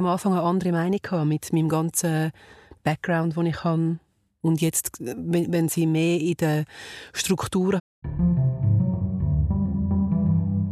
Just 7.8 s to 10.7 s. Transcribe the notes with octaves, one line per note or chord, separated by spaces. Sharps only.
D1
F3
C3
G#2
F#3
F#2
D2
G3
F2
G3
E3
G2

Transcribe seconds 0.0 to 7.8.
am Anfang eine andere Meinung gehabt mit meinem ganzen Background, den ich habe. Und jetzt, wenn, Sie mehr in den Strukturen